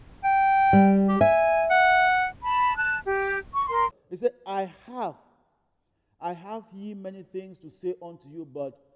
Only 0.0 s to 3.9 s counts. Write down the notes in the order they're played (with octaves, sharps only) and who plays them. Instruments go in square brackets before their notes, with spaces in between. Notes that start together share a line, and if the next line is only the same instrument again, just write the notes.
[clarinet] G5
[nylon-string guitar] G3
[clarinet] G4
[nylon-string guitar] E5 [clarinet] G#5
[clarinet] F#5
[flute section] A5 B5
A5 F#6
G4
C#6
A#4 C6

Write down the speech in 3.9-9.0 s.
he said, "I have, I have ye many things to say unto you, but